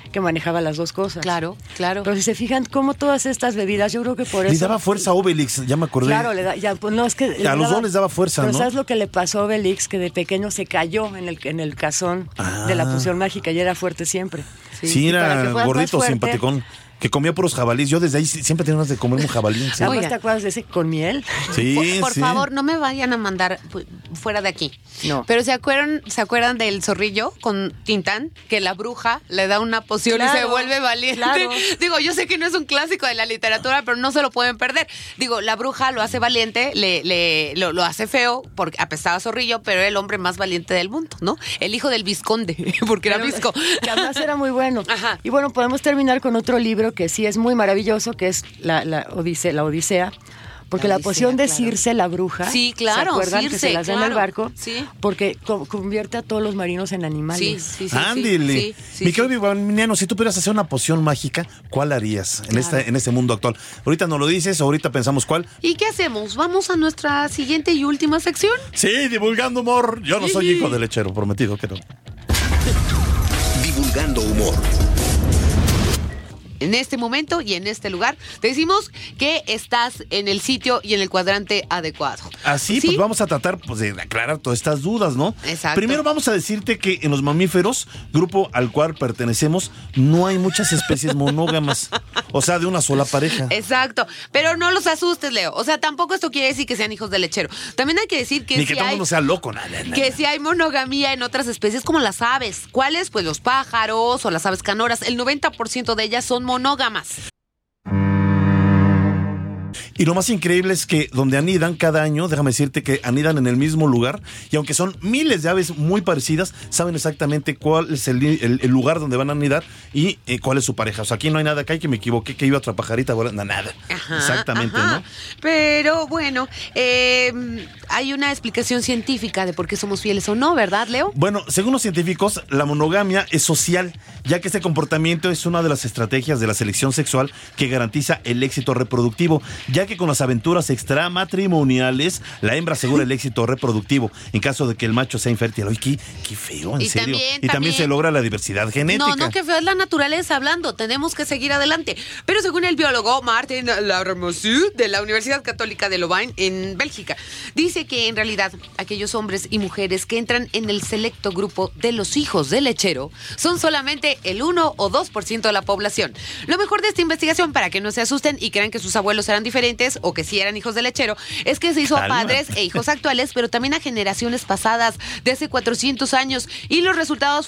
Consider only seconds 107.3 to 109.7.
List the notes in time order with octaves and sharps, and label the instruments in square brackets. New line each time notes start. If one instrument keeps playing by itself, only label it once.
[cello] G2 D#3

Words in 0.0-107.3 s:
que manejaba las dos cosas. Claro, claro. Pero si se fijan cómo todas estas bebidas, yo creo que por eso... Le daba fuerza a Obelix, ya me acordé. Claro, le da, ya, pues no, es que A los dos les daba fuerza, Pero ¿no? ¿sabes lo que le pasó a Obelix? Que de pequeño se cayó en el, en el cazón Ah. de la poción mágica y era fuerte siempre. Sí, para era gordito, fuerte, simpaticón. Que comía puros jabalíes. Yo desde ahí siempre tenía ganas de comer un jabalí. ¿sí? ¿Nada más Oiga. te acuerdas de ese con miel? Sí, por por sí. favor, no me vayan a mandar fu- fuera de aquí. No. Pero ¿se acuerdan, ¿se acuerdan del zorrillo con Tintán? Que la bruja le da una poción y se vuelve valiente. claro. Digo, yo sé que no es un clásico de la literatura, pero no se lo pueden perder. Digo, la bruja lo hace valiente, le, le, lo, lo hace feo, porque apestaba a zorrillo, pero era el hombre más valiente del mundo, ¿no? El hijo del visconde, porque era visco. Que además era muy bueno. Ajá. Y bueno, podemos terminar con otro libro que sí es muy maravilloso, que es la, la, Odisea, la Odisea. Porque La la, poción de claro. Circe, la bruja, Sí, claro, ¿se acuerdan que se las da en el claro, barco? sí. Porque co- convierte a todos los marinos en animales. sí, sí. Sí, sí, Mi sí. querido Vivianiano, si tú pudieras hacer una poción mágica, ¿cuál harías en, esta, en este mundo actual? Ahorita no lo dices, ahorita pensamos cuál. ¿Y qué hacemos? ¿Vamos a nuestra siguiente y última sección? Sí, divulgando humor. Yo no soy hijo de lechero, prometido que no. Divulgando humor. En este momento y en este lugar, te decimos que estás en el sitio y en el cuadrante adecuado. Así, ¿Sí? pues vamos a tratar pues, de aclarar todas estas dudas, ¿no? Exacto. Primero vamos a decirte que en los mamíferos, grupo al cual pertenecemos, no hay muchas especies monógamas. O sea, de una sola pareja. Exacto, pero no los asustes, Leo. O sea, tampoco esto quiere decir que sean hijos de lechero. También hay que decir que Ni si que todo el mundo sea loco, nada, nada. que si hay monogamía en otras especies como las aves. ¿Cuáles? Pues los pájaros o las aves canoras. El 90% de ellas son monógamas.